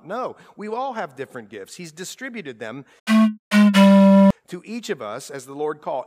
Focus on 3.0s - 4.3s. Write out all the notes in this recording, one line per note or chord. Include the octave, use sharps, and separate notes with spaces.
A3
G#3
G3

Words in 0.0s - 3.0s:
No, we all have different gifts. He's distributed them